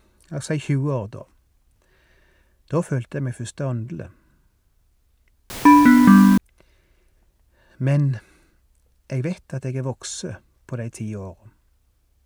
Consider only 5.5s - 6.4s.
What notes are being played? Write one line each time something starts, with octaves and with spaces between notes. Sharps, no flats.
D4 B5
B3
G3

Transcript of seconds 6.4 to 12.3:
Men jeg vet at jeg er vokst på de ti åra.